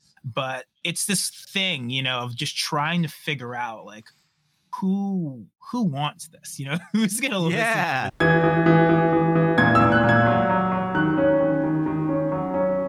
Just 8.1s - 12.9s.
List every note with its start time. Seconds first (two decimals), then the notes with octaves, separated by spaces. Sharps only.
8.20 E3 G#6
8.43 E3
8.66 E3
8.89 E3
9.13 E3
9.35 E3
9.58 A#2 G#6
9.75 E6
9.81 A#2
9.92 F#6
10.04 A#2 G#6
10.26 F#3
10.50 F#3
10.72 F#3
10.95 D#3 F#6
11.17 C#4
11.40 D#3
11.63 D#3
11.86 D#3
12.09 C#4
12.32 F#3
12.54 C#4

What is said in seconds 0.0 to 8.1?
But it's this thing, you know, of just trying to figure out like who who wants this, you know, who's gonna listen Yeah.